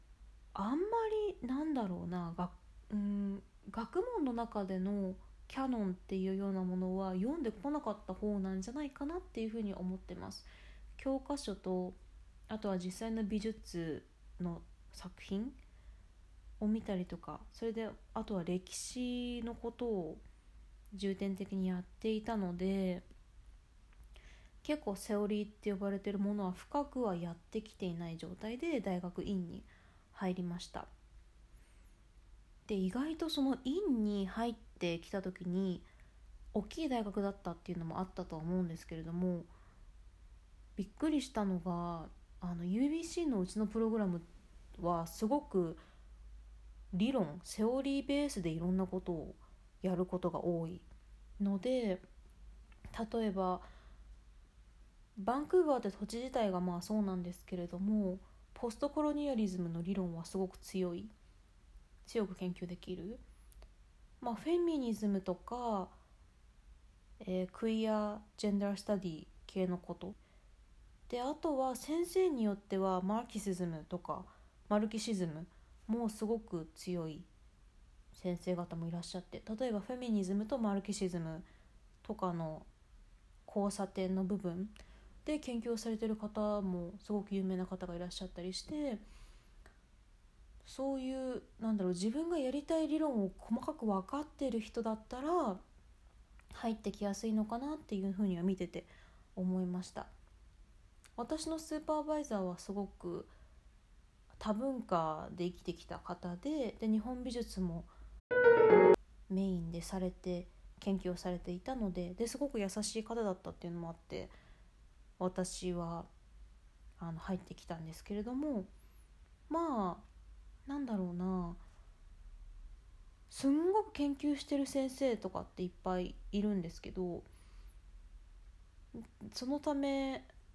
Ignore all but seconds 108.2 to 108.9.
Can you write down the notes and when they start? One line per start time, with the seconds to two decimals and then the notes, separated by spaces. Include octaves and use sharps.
108.31 B4
108.44 A#4
108.57 A4
108.69 F#3 G#4